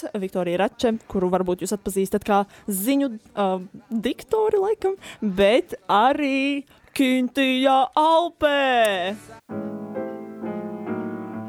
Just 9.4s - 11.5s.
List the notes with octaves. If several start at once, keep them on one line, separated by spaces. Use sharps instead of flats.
A2 E3 G#3 C#4
A3 C4 E4 G4 C5
A2 F3 G#3
A2 F#3 A#3 D#4
A2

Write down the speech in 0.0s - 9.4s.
Viktorija Rače, kuru varbūt jūs atpazīstat kā ziņu uh, diktori, laikam, bet arī Kintija Alpe.